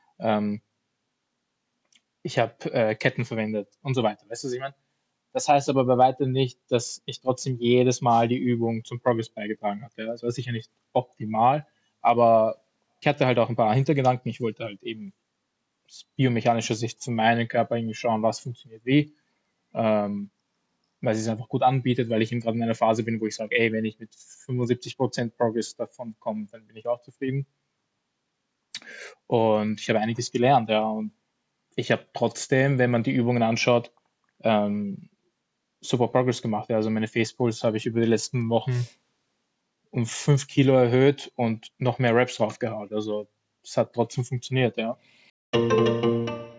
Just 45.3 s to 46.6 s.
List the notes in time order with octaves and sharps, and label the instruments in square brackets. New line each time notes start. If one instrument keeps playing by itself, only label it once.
[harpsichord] A#2 A#4 D5
A4 C5
A#2
A#4 D5
A#2
D4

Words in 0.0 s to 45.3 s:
Ähm, ich habe äh, Ketten verwendet und so weiter. Weißt du, was ich meine? Das heißt aber bei weitem nicht, dass ich trotzdem jedes Mal die Übung zum Progress beigetragen hatte. Das war sicher nicht optimal, aber ich hatte halt auch ein paar Hintergedanken. Ich wollte halt eben aus biomechanischer Sicht für meinen Körper irgendwie schauen, was funktioniert wie. Ähm, weil sie es einfach gut anbietet, weil ich eben gerade in einer Phase bin, wo ich sage, ey, wenn ich mit 75% Progress davon komme, dann bin ich auch zufrieden. Und ich habe einiges gelernt, ja. Und ich habe trotzdem, wenn man die Übungen anschaut, ähm, super Progress gemacht. Ja. Also meine Facepulse habe ich über die letzten Wochen um 5 Kilo erhöht und noch mehr Reps draufgehauen. Also es hat trotzdem funktioniert, ja.